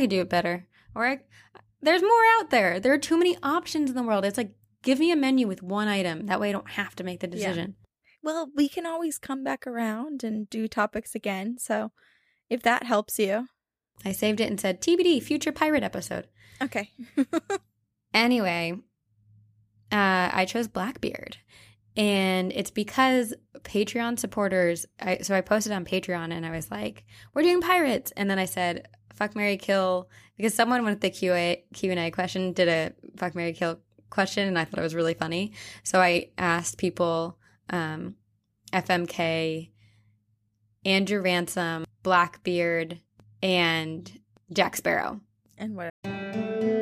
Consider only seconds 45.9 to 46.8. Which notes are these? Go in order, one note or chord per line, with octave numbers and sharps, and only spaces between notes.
G3
A3
B3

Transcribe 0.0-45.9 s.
could do it better. Or I, there's more out there. There are too many options in the world. It's like give me a menu with one item. That way I don't have to make the Yeah. decision. well, we can always come back around and do topics again. So if that helps you. I saved it and said TBD future pirate episode. Okay. Anyway, uh, I chose Blackbeard. And it's because Patreon supporters, I, so I posted on Patreon and I was like, we're doing pirates. And then I said, fuck, marry kill, because someone with the QA, Q&A question did a fuck, marry kill question and I thought it was really funny. So I asked people, um, FMK, Andrew Ransom, Blackbeard, and Jack Sparrow. and what